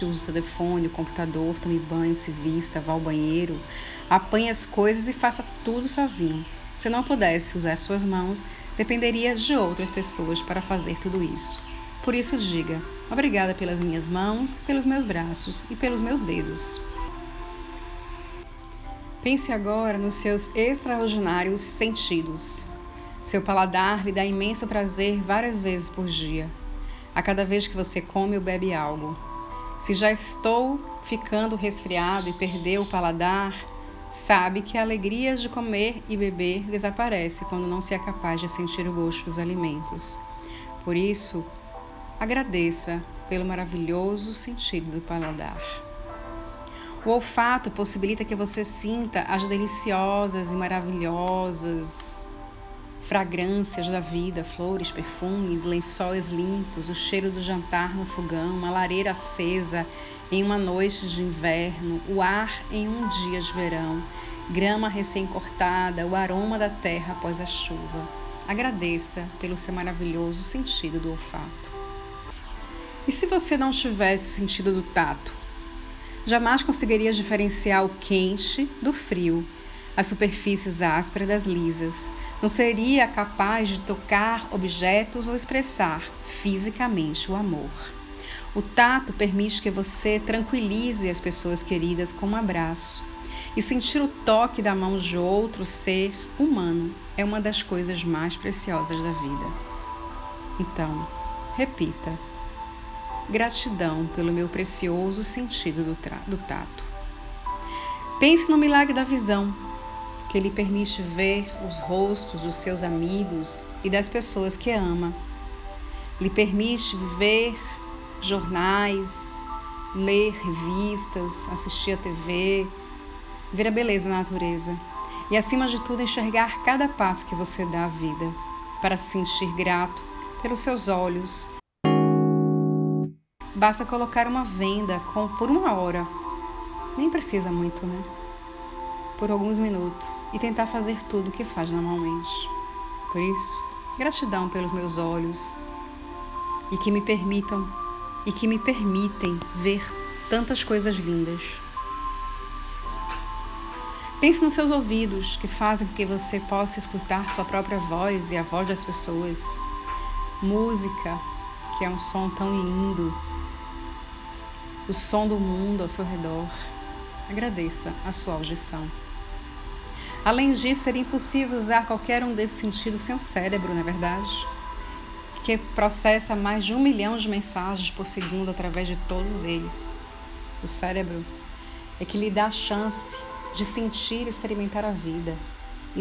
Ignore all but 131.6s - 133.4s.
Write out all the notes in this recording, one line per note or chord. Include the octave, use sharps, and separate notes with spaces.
D#3 G#3 C#4 F#4